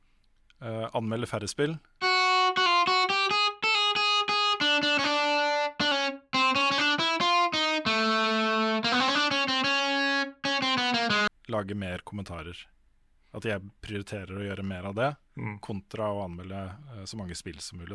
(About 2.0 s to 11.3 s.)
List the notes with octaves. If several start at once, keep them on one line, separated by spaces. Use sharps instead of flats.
F#4
F#4
F4
F#4
G4
G#4
A4
G#4
G#4
G#4
D4
D4
C#4
D4
D4
C#4
C4
C#4
C#4
D4
E4
F4
D#4
A3
A#3
B3
C4
C#4
D4
C#4
C4
C#4
C#4
C4
B3
A#3
G#3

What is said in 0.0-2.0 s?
uh, anmelde færre spill,